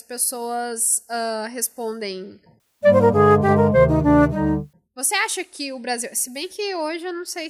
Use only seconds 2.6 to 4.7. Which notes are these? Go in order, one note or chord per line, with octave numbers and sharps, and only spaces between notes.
G#2 G3 A#3 D5
C5
A#4
G2 D3 G#3 G#4
G2 D3 G#3 G4
A#4
D2 C3 D#3 C5
D#4
D2 C3 D#3 D4
D2 D3 G3 D#4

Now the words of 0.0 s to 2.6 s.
pessoas uh, respondem.